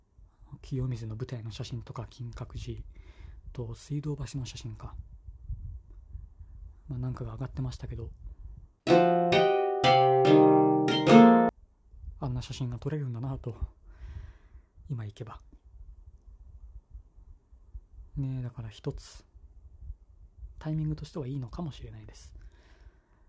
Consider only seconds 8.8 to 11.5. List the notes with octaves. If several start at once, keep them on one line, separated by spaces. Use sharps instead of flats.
F3 F#4 E5
F#4 G4 D#5 G5
C3 G4 F5 B5
D#3 G3
A#4 C6
F3 G#3 A#3 A4